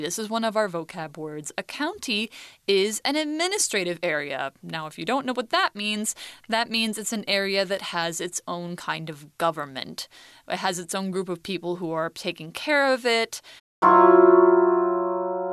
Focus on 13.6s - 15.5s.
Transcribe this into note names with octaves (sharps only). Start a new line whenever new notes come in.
F#3 E4 F4 C#6